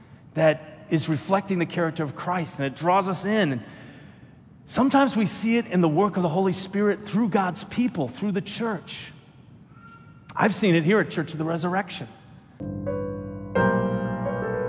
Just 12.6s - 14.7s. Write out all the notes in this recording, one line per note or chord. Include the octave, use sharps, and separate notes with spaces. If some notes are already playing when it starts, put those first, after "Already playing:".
Already playing: A1 G2 D3 C5
B4 C#5
B1 A#2 G3 A#4 C5
B4 C#5
A4 B4
B4